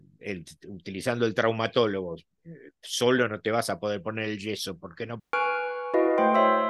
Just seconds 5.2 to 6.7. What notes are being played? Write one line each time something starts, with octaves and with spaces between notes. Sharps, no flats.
B4 G#5 C#6 F6 F#6 D7
E4 F#4 B4 D#5 F5
A3 C5 G5 C6
C#5 E5 C6 E6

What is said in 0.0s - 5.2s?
el, utilizando el traumatólogo, eh, solo no te vas a poder poner el yeso porque no